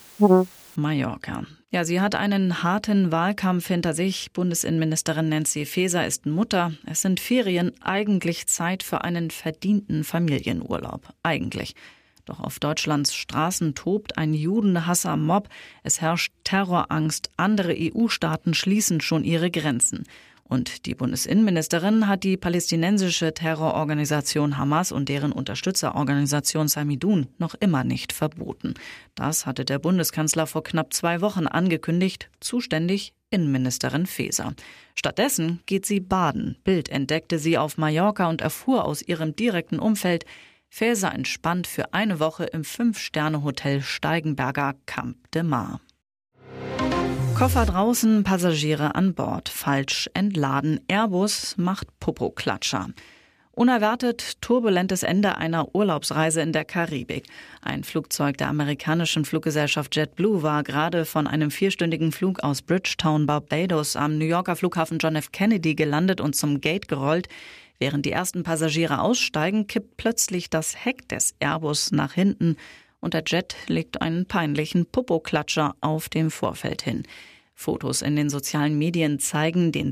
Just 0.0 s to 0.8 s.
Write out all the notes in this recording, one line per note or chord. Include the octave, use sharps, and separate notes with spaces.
G#3
F#3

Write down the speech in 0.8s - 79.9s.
Mallorca. Ja, sie hat einen harten Wahlkampf hinter sich. Bundesinnenministerin Nancy Faeser ist Mutter. Es sind Ferien, eigentlich Zeit für einen verdienten Familienurlaub. Eigentlich. Doch auf Deutschlands Straßen tobt ein Judenhasser-Mob. Es herrscht Terrorangst. Andere EU-Staaten schließen schon ihre Grenzen. Und die Bundesinnenministerin hat die palästinensische Terrororganisation Hamas und deren Unterstützerorganisation Samidun noch immer nicht verboten. Das hatte der Bundeskanzler vor knapp zwei Wochen angekündigt, zuständig Innenministerin Faeser. Stattdessen geht sie baden. Bild entdeckte sie auf Mallorca und erfuhr aus ihrem direkten Umfeld, Faeser entspannt für eine Woche im Fünf-Sterne-Hotel Steigenberger Camp de Mar. Koffer draußen, Passagiere an Bord. Falsch entladen. Airbus macht Popo-Klatscher. Unerwartet turbulentes Ende einer Urlaubsreise in der Karibik. Ein Flugzeug der amerikanischen Fluggesellschaft JetBlue war gerade von einem vierstündigen Flug aus Bridgetown, Barbados am New Yorker Flughafen John F. Kennedy gelandet und zum Gate gerollt. Während die ersten Passagiere aussteigen, kippt plötzlich das Heck des Airbus nach hinten und der Jet legt einen peinlichen Popo-Klatscher auf dem Vorfeld hin. Fotos in den sozialen Medien zeigen den